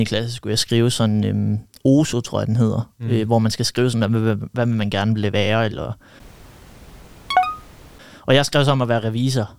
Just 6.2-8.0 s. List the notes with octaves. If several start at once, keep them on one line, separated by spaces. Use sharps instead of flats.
C#6
F#5
D#6